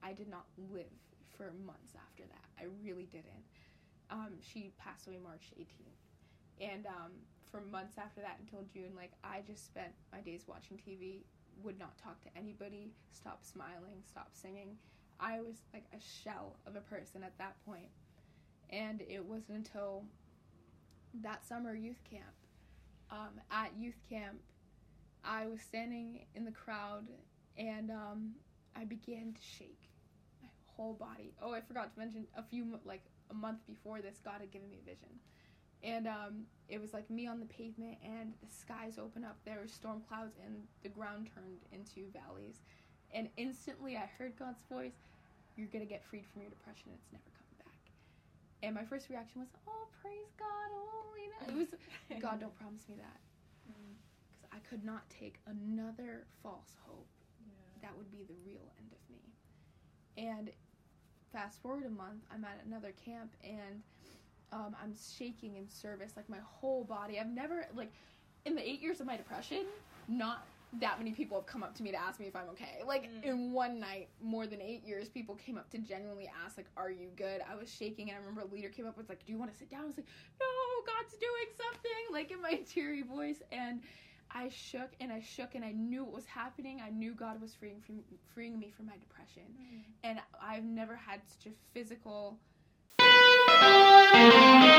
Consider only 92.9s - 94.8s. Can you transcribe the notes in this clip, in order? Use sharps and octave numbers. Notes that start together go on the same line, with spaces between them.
B4
E5
G4
A#3
C4
D#4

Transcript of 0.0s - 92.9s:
I did not live for months after that. I really didn't. Um, she passed away March 18th, and um, for months after that until June, like I just spent my days watching TV. Would not talk to anybody. Stop smiling. Stop singing. I was like a shell of a person at that point. And it wasn't until that summer youth camp um, at youth camp, I was standing in the crowd and um, I began to shake my whole body. Oh, I forgot to mention a few like a month before this, God had given me a vision, and um, it was like me on the pavement and the skies open up. There were storm clouds and the ground turned into valleys, and instantly I heard God's voice. You're gonna get freed from your depression. It's never coming back. And my first reaction was, "Oh, praise God! Oh, you know, it was God, don't promise me that. Mm. Because I could not take another false hope. Yeah. That would be the real end of me. And fast forward a month, I'm at another camp and um, I'm shaking in service, like my whole body. I've never, like, in the eight years of my depression, not that many people have come up to me to ask me if I'm okay. Like Mm. in one night, more than eight years, people came up to genuinely ask, like, "Are you good?" I was shaking, and I remember a leader came up and was like, "Do you want to sit down?" I was like, "No, God's doing something!" Like in my teary voice, and I shook and I shook, and I knew what was happening. I knew God was freeing from, freeing me from my depression, Mm. and I've never had such a physical